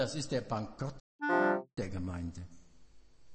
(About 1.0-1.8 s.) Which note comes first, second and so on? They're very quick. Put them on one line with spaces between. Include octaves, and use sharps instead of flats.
D4 F3 C3 G3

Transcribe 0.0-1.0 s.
das ist der Bankrott